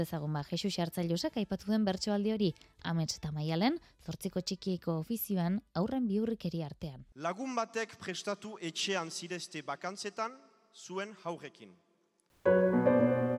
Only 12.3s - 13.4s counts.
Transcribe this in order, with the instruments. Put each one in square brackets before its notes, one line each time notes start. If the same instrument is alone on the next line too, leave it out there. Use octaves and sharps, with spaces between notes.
[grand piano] F#3 B4 C#5
B2
C5 D5
B2